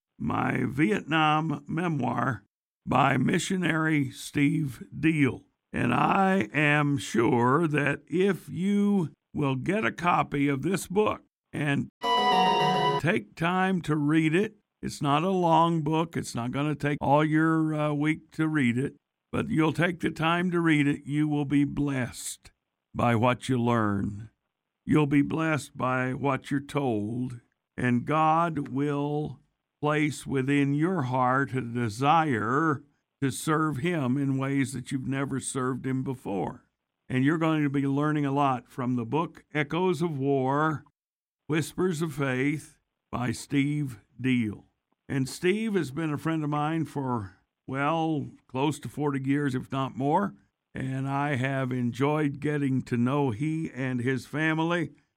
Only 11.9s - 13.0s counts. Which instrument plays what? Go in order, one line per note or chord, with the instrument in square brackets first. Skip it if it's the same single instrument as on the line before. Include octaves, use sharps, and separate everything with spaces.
[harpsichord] A#3 C#4 [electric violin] B5
[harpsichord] G#3 B3
[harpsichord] F#3 A#3 [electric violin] A#5
[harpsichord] F3 G#3
[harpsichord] D#3 F#3 [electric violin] B5
[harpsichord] C#3 F3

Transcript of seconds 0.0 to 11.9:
my Vietnam memoir by missionary Steve Deal. And I am sure that if you will get a copy of this book and